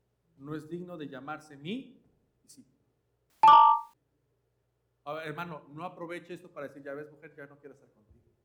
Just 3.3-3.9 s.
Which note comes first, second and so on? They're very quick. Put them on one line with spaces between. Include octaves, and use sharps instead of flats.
A5 D6 A#5